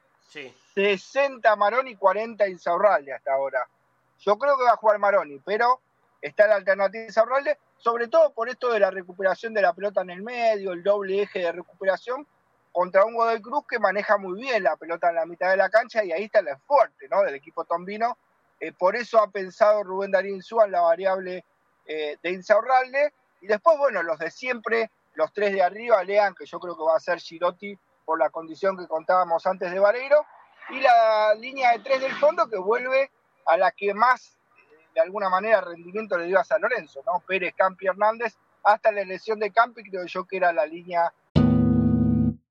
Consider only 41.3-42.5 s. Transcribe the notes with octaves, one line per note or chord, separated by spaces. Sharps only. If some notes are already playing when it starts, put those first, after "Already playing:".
D#2 A2 B3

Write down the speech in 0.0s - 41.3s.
60 Maroni, 40 Insaurralde hasta ahora. Yo creo que va a jugar Maroni, pero está la alternativa de Insaurralde, sobre todo por esto de la recuperación de la pelota en el medio, el doble eje de recuperación, contra un Godoy Cruz que maneja muy bien la pelota en la mitad de la cancha y ahí está el fuerte ¿no? del equipo tombino. Eh, por eso ha pensado Rubén Darín en la variable eh, de Insaurralde. Y después, bueno, los de siempre, los tres de arriba, lean que yo creo que va a ser Girotti por la condición que contábamos antes de Vareiro, y la línea de tres del fondo que vuelve a la que más, de alguna manera, rendimiento le dio a San Lorenzo, ¿no? Pérez, Campi, Hernández, hasta la elección de Campi, creo yo que era la línea